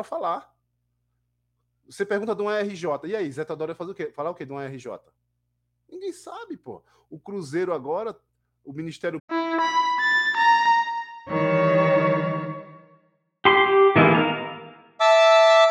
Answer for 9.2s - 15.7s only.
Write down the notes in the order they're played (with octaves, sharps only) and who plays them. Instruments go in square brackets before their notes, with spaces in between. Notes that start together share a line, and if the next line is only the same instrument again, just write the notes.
[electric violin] E4
B5
A6
A#5
[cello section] D#3 E3 G3 C#5
[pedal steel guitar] G4 C6
G4
D#3 E3 G#3 A#3 B3
F5 A#5
[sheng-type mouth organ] E5 A5 D6 E6